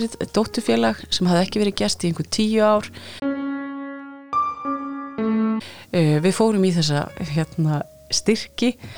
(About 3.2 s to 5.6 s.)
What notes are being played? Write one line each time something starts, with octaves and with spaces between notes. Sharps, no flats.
C#4
D6
C#4
A3